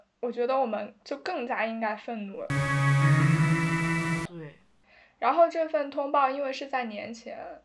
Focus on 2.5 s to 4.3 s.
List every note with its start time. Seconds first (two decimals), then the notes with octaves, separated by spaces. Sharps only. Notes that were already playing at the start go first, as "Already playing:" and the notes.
Already playing: C#3
3.01 D#3
3.20 E3
3.39 E3
4.05 E3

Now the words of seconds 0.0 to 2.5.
我觉得我们就更加应该愤怒了。